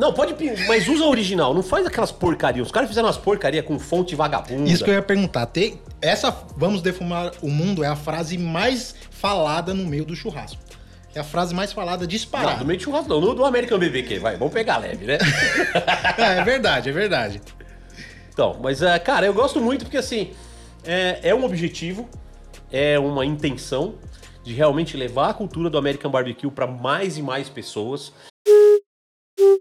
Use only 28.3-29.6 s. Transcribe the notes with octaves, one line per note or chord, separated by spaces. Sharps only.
G#4
G4